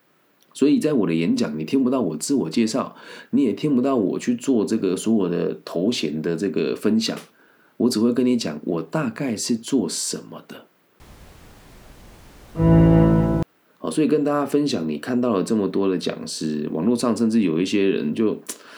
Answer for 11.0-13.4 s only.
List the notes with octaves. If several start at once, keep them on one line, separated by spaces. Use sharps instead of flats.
A1 D2 E3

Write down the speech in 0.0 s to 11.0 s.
所以在我的演讲，你听不到我自我介绍，你也听不到我去做这个所有的头衔的这个分享，我只会跟你讲我大概是做什么的。